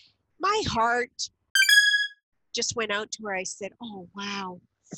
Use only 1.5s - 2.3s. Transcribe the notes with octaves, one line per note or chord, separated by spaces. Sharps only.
G6
D7
G#6